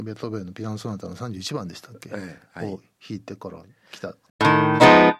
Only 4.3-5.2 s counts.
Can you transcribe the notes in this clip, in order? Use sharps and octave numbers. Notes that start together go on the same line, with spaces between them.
A2 D#3
F3 G#3 B3 D#4 E4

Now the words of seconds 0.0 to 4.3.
ベートーベンのピアノソナタの31番でしたっけ、ええはい。を弾いてから来た